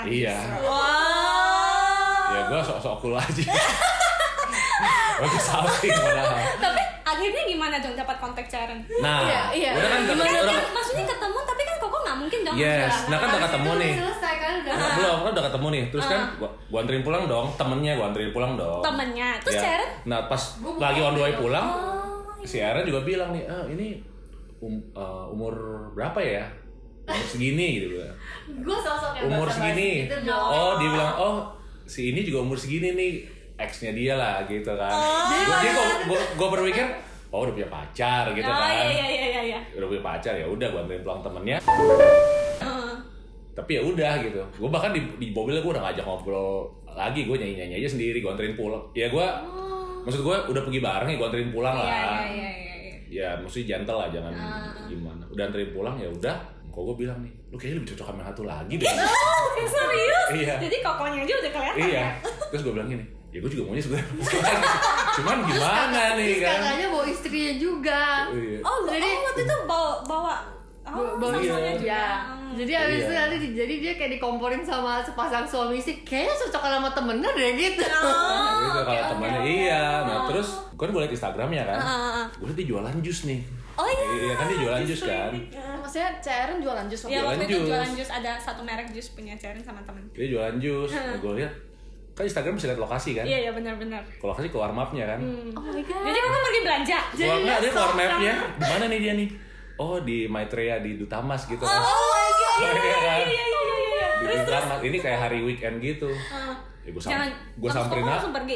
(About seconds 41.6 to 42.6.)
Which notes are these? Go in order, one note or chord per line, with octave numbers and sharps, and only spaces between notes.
A5
A4
C#5
D5